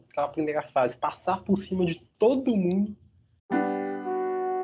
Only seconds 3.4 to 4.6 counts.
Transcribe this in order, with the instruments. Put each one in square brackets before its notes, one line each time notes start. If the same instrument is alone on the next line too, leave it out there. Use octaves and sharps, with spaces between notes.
[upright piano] G3 B3 D4 [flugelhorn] G4
[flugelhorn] F#4